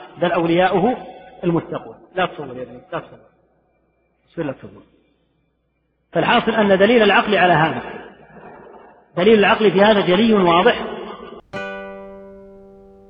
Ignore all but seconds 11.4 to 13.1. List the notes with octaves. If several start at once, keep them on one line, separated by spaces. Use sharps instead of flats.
G3 B4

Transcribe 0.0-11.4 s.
بل أولياؤه المتقون. لا تصور يا ابني لا تصور بسم الله تصور فالحاصل أن دليل العقل على هذا دليل العقل في هذا جلي واضح